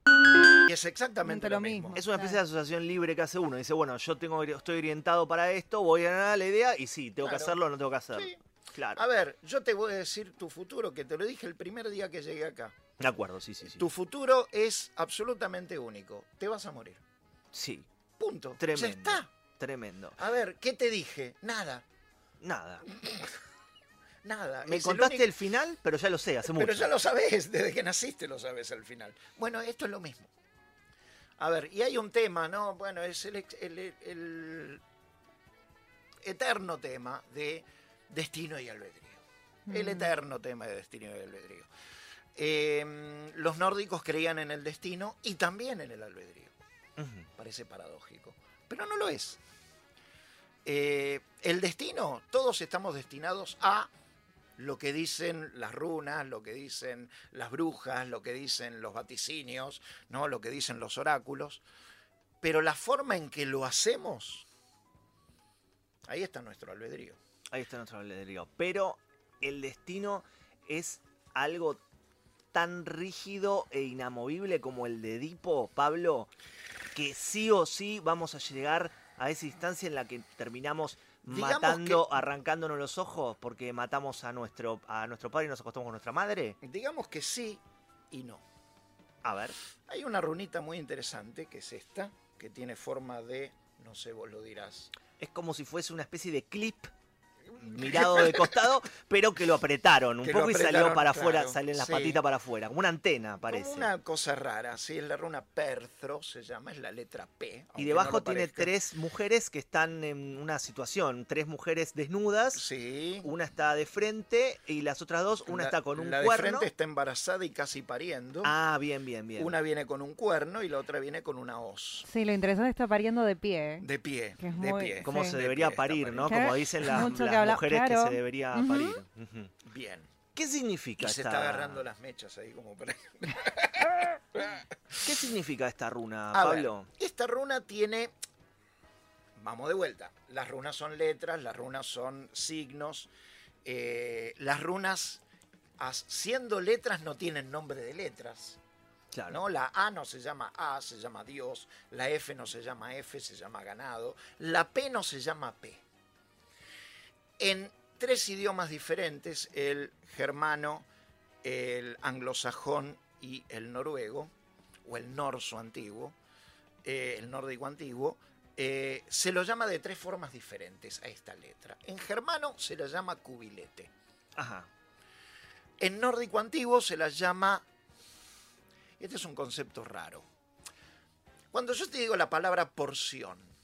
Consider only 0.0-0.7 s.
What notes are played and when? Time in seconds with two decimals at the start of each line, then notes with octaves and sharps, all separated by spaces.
0.07 C#4 F#6
0.25 G#6
0.35 F4
0.43 G6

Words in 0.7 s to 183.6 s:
y es exactamente lo mismo. Es una especie de asociación libre que hace uno. Dice, bueno, yo tengo, estoy orientado para esto, voy a ganar la idea y sí, tengo que hacerlo o no tengo que hacerlo. Sí. Claro. A ver, yo te voy a decir tu futuro, que te lo dije el primer día que llegué acá. De acuerdo, sí, sí, sí. Tu futuro es absolutamente único. Te vas a morir. Sí, Punto. tremendo. Ya está. Tremendo. A ver, ¿qué te dije? Nada. Nada. Nada. Me Es contaste el, único- final, pero ya lo sé, hace mucho. Pero ya lo sabes, desde que naciste lo sabes al final. Bueno, esto es lo mismo. A ver, y hay un tema, ¿no? Bueno, es el, ex- el- el eterno tema de destino y albedrío. El Mm. eterno tema de destino y albedrío. Eh, los nórdicos creían en el destino y también en el albedrío. Parece paradójico, pero no lo es. Eh, el destino, todos estamos destinados a lo que dicen las runas, lo que dicen las brujas, lo que dicen los vaticinios, ¿no? lo que dicen los oráculos, pero la forma en que lo hacemos, ahí está nuestro albedrío. Ahí está nuestro albedrío. Pero el destino es algo tan rígido e inamovible como el de Edipo, Pablo, que sí o sí vamos a llegar a esa instancia en la que terminamos Digamos matando, que- arrancándonos los ojos porque matamos a nuestro, a nuestro padre y nos acostamos con nuestra madre. Digamos que sí y no. A ver. Hay una runita muy interesante, que es esta, que tiene forma de, no sé, vos lo dirás, Es como si fuese una especie de clip mirado de costado, pero que lo apretaron un Que poco y salió para afuera, claro, salen las sí. patitas para afuera, como una antena parece. Como una cosa rara, sí, es la runa Perthro, se llama, es la letra P. Y debajo no tiene parezca. tres mujeres que están en una situación, tres mujeres desnudas, Sí. una está de frente y las otras dos, una La- está con un la de cuerno. frente está embarazada y casi pariendo. Ah, bien, bien, bien. Una viene con un cuerno y la otra viene con una hoz. Sí, lo interesante está pariendo de pie. De pie, Que es de muy- pie. Cómo Sí. se De debería parir, ¿no? Como dicen las, Mucho que las habla- mujeres que se debería parir. Bien. ¿Qué significa Y se esta... está agarrando las mechas ahí como para... ¿Qué significa esta runa, A ver, Pablo? esta runa tiene vamos de vuelta. Las runas son letras, las runas son signos. eh, las runas, as- siendo letras, no tienen nombre de letras. Claro. ¿no? La A no se llama A, se llama Dios. La F no se llama F, se llama ganado. La P no se llama P. En tres idiomas diferentes, el germano, el anglosajón y el noruego, o el norso antiguo, eh, el nórdico antiguo, eh, se lo llama de tres formas diferentes a esta letra. En germano se la llama cubilete. Ajá. En nórdico antiguo se la llama... Este es un concepto raro. Cuando yo te digo la palabra porción,